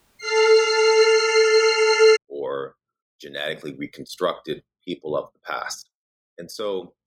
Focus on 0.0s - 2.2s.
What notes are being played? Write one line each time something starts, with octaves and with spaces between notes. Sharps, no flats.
A4 F6 C7